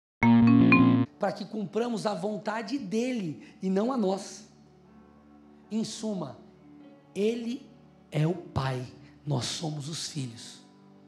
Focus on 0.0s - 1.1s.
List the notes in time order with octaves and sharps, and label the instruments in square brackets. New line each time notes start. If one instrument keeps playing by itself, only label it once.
[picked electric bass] A#2 [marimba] A#3
[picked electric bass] A#2
[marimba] C#4
[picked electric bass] F3
[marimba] C4
[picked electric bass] A#2